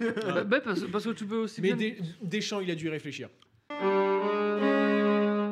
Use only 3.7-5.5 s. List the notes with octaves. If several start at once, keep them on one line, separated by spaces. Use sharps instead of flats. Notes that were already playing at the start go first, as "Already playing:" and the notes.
Already playing: D4
G3
G#3
G#3 C#4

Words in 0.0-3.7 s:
bah, bah, parce, parce que tu peux aussi Mais bien. Des- Deschamps, il a dû y réfléchir.